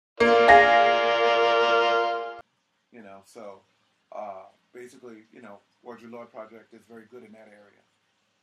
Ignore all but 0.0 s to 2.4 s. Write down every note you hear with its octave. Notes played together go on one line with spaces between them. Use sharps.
A#3 F4 A#4 D5
G#4 F5 A#6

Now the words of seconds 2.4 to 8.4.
You know, so uh, basically, you know, Audre Lorde Project is very good in that area.